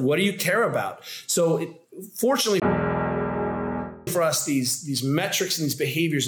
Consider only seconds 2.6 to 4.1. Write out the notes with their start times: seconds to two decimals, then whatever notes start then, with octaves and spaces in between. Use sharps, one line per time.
2.62 E1 B1 E2